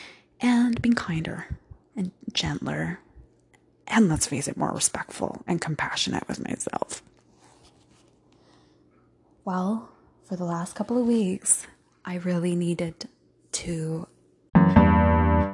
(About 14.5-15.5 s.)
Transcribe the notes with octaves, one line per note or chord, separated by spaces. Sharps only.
F#2 E3
E2 G2 A#3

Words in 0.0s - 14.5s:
and being kinder and gentler and let's face it, more respectful and compassionate with myself. Well, for the last couple of weeks, I really needed to